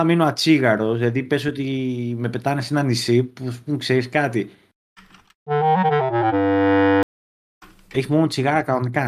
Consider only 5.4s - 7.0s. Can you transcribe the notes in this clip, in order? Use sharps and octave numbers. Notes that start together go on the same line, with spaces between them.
D3
D#3
F#3
D#3
D3
C3
A#2
A2
G2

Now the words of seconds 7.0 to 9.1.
Έχεις μόνο τσιγάρα κανονικά